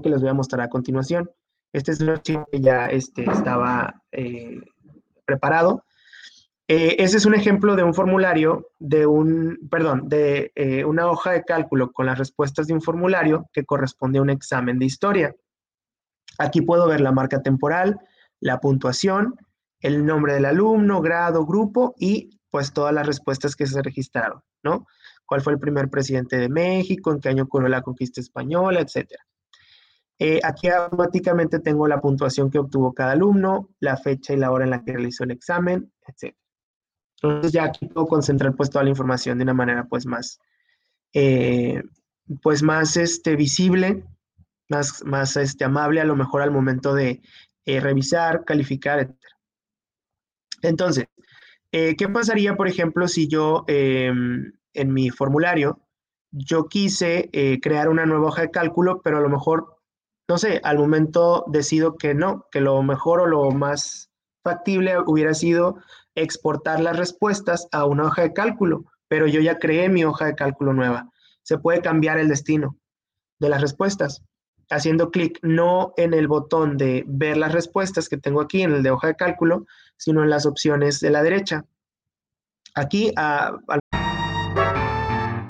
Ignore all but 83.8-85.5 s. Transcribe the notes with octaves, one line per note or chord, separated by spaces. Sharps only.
G1 G2 E3 A#5
G4 A#4 C#5 E5
D2 A2 C3 A4
G2 A#2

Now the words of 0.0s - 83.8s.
que les voy a mostrar a continuación. Este es el archivo que ya este, estaba eh, preparado. Eh, ese es un ejemplo de un formulario, de un, perdón, de eh, una hoja de cálculo con las respuestas de un formulario que corresponde a un examen de historia. Aquí puedo ver la marca temporal, la puntuación, el nombre del alumno, grado, grupo y pues todas las respuestas que se registraron, ¿no? ¿Cuál fue el primer presidente de México? ¿En qué año ocurrió la conquista española? Etcétera. Eh, aquí automáticamente tengo la puntuación que obtuvo cada alumno, la fecha y la hora en la que realizó el examen, etcétera. Entonces ya aquí puedo concentrar pues toda la información de una manera pues más, eh, pues más este, visible, más, más este, amable a lo mejor al momento de eh, revisar, calificar, etc. Entonces, eh, ¿qué pasaría, por ejemplo, si yo em, en mi formulario, yo quise crear una nueva hoja de cálculo, pero a lo mejor, no sé, al momento decido que no, que lo mejor o lo más factible hubiera sido exportar las respuestas a una hoja de cálculo, pero yo ya creé mi hoja de cálculo nueva. Se puede cambiar el destino de las respuestas haciendo clic no en el botón de ver las respuestas que tengo aquí en el de hoja de cálculo, sino en las opciones de la derecha. Aquí, al